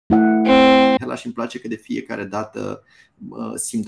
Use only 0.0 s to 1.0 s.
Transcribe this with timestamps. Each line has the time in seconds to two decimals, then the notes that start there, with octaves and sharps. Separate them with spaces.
0.10 A3 E4 F#5
0.46 C4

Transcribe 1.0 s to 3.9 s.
Hela și îmi place că de fiecare dată simt